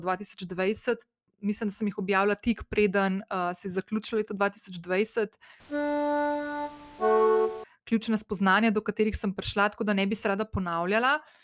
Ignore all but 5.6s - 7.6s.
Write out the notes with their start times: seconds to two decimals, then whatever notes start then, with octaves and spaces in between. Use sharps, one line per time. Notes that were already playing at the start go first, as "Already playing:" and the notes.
5.72 D4
7.01 A3 F#4